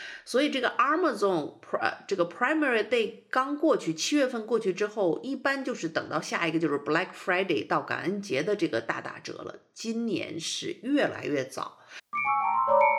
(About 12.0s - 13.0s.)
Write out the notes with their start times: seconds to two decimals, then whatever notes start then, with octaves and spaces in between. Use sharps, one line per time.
12.13 D6 C#7 D7
12.25 G#5 C#6 E6
12.41 G5 A5 A#5
12.54 C6 E6
12.67 C#5 D5 A#5 B5 D6
12.80 A5 A#5 C#7 D7